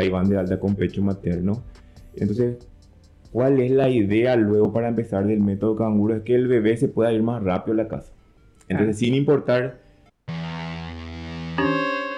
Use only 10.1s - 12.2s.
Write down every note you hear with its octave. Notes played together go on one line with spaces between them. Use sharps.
E2
C#4 D4 G4 C5 C#5